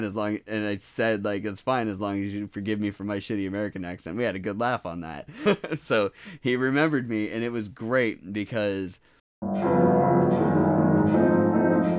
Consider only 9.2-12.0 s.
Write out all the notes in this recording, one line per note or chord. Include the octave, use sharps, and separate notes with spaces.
G1
F2 C#3 F#3 B3
G1
F2 C#3 F#3 B3
G1
F#2 D#3 G#3
G1
F#2 D#3 G#3
G#2
F3 A3 C4 D#4
G#2
F3 A3 C4 D#4
F2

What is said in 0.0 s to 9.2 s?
as long. And I said like it's fine as long as you forgive me for my shitty American accent. We had a good laugh on that, so he remembered me, and it was great because